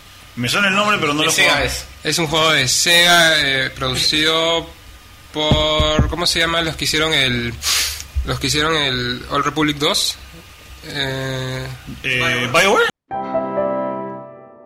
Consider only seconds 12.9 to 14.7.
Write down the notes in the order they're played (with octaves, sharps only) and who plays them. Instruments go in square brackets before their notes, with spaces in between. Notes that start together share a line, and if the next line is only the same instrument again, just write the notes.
[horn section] C3 G3 C4 E4 [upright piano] G5
[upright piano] E5
D5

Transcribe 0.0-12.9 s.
Me suena el nombre, pero no lo Sega juego. es. Es un juego de Sega eh, producido por ¿cómo se llama? Los que hicieron el los que hicieron el All Republic 2. Eh, Eh, ¿Bioware?